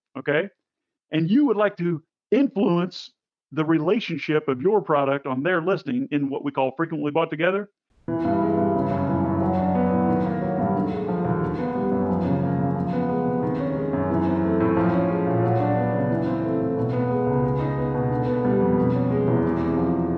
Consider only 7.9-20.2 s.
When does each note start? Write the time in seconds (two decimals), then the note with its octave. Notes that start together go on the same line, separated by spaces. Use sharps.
8.08 E3
8.25 G2
8.42 G#3
8.57 G2
8.75 C#3
8.91 F#2
9.09 E3
9.24 F#2
9.41 F#3
9.58 D4
9.75 B3
9.92 A2
10.08 D#3
10.26 A#3
10.42 F#3
10.58 G2
10.75 D3
10.92 G#3
11.08 F3
11.25 D#2
11.41 D#3
11.58 B3
11.75 G3
11.92 F#2
12.09 F3
12.25 C#3
12.43 A#3
12.59 C#3
12.75 F3
12.93 B3
13.09 G#3
13.26 C3
13.43 D#3
13.60 C#4
13.75 G#3
13.93 F#2
14.10 E3
14.26 C4
14.44 A3
14.60 A2
14.77 F3
14.93 C#4
15.10 G#3
15.26 A#2
15.43 F#3
15.60 D4
15.77 B3
15.94 C#3
16.10 E3
16.27 C4
16.43 A3
16.60 A2
16.77 B2
16.93 B3
17.11 G#3
17.27 C#2
17.43 G#3
17.60 D#4
17.78 B3
17.94 B2
18.11 D3
18.27 B3
18.45 G3
18.61 F2
18.78 B2
18.95 C#4
19.11 G#3
19.28 E2
19.45 C3
19.62 G#3
19.77 F3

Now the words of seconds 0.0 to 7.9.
okay, and you would like to influence the relationship of your product on their listing in what we call frequently bought together,